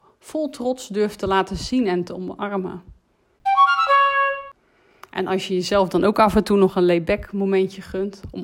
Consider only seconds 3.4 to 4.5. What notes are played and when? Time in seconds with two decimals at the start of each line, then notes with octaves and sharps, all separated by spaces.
3.46 G5
3.56 C#6
3.67 F6
3.77 E6
3.88 C#5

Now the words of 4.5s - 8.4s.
En als je jezelf dan ook af en toe nog een layback momentje gunt om